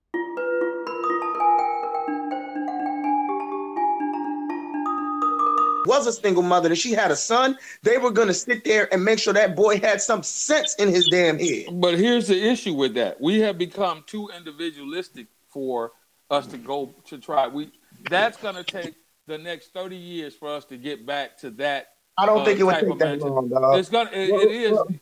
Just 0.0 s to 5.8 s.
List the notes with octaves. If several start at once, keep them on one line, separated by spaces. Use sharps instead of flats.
F4
B4
F4
A#4 B5
D#6
F4
A5
A#4
G#5
A#4 G5
A#4
G5
D4
C5 G5
D4
F#5
D4
G5
D4 G#5
G4
A5
G4
F4 G#5
D4
A#5
D4
F4 A5
D4
D#6
D4
A#4 D#6
D6
A#4
D#6